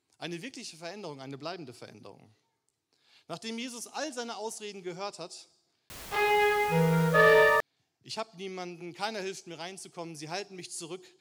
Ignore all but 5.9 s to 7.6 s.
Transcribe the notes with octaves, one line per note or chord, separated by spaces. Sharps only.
G#4
E3 A#4
A4 D5 D#5 A#5